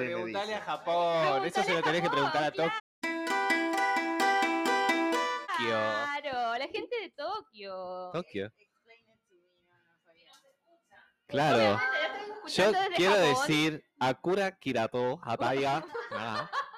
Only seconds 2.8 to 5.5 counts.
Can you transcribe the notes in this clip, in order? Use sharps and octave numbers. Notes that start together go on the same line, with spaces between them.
E4
G4 B4
E4
G4 B4
E4
G4 B4
E4
G4 B4
E4
B4 D5